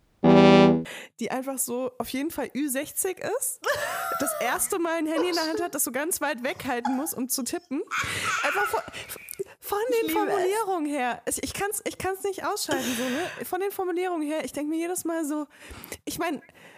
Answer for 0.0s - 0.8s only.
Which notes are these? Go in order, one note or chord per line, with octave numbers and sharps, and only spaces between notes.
E2 G3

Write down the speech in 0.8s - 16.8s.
die einfach so auf jeden Fall Ü60 ist, das erste Mal ein Handy in der Hand hat, das so ganz weit weghalten muss, um zu tippen. Einfach von, von den Formulierungen her. Ich, kann es ich kann's nicht ausschalten, so, ne? Von den Formulierungen her, ich denke mir jedes Mal so, ich meine,